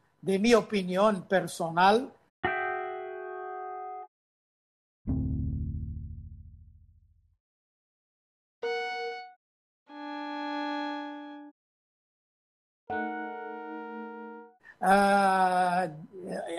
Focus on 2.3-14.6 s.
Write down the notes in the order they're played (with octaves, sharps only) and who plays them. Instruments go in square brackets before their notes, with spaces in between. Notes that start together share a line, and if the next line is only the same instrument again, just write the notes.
[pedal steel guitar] F#4 G#4 E5 G5
[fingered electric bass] F1 D2 A2 C4
[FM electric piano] A#4 [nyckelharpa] F#5
[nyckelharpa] D4 G#5
[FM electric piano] A3 D#4 [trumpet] A#4 [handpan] F#5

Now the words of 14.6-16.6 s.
uh,